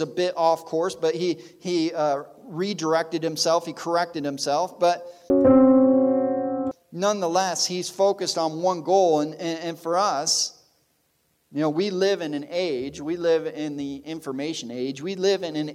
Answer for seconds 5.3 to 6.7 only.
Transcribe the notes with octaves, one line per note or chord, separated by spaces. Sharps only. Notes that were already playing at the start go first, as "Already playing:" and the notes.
Already playing: C#4 F#4
C4